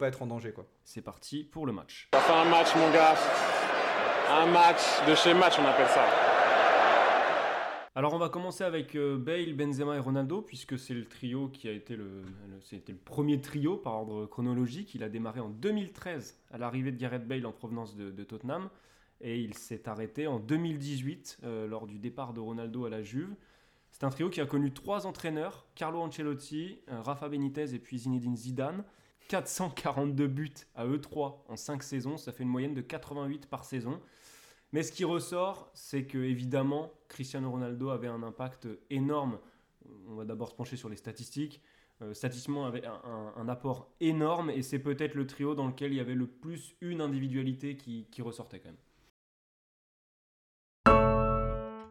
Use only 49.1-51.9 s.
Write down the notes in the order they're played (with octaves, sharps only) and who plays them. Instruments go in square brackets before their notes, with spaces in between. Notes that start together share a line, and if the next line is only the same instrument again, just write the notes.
[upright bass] F1 B2 [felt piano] A3 [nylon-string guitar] C#5 [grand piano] C#6 E6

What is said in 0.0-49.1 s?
pas être en danger. Quoi. C'est parti pour le match. Ça fait un match, mon gars. Un match de chez match, on appelle ça. Alors on va commencer avec euh, Bale, Benzema et Ronaldo, puisque c'est le trio qui a été le, premier trio par ordre chronologique. Il a démarré en 2013 à l'arrivée de Gareth Bale en provenance de, de Tottenham, et il s'est arrêté en 2018 euh, lors du départ de Ronaldo à la Juve. C'est un trio qui a connu trois entraîneurs, Carlo Ancelotti, euh, Rafa Benitez et puis Zinedine Zidane. 442 buts à eux trois en 5 saisons, ça fait une moyenne de 88 par saison. Mais ce qui ressort, c'est que évidemment, Cristiano Ronaldo avait un impact énorme. On va d'abord se pencher sur les statistiques. Euh, statistiquement, avait un, apport énorme et c'est peut-être le trio dans lequel il y avait le plus une individualité qui, ressortait quand même.